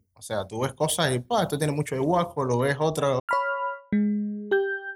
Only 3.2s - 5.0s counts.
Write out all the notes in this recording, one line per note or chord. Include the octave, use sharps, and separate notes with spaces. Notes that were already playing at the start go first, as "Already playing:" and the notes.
C#5 B5 F6
G#3
G4 G6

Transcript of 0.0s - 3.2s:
O sea, tú ves cosas y, pa, esto tiene mucho de Warhol, lo ves otra,